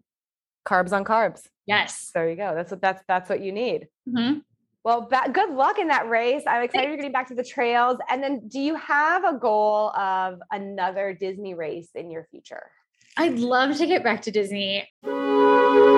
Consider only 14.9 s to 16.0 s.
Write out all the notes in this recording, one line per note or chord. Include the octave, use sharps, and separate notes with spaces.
C#4 G#4 B4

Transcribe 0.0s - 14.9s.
Carbs on carbs. Yes. There you go. That's what that's that's what you need. Mm-hmm. Well, ba- good luck in that race. I'm excited you're getting back to the trails. And then, do you have a goal of another Disney race in your future? I'd love to get back to Disney.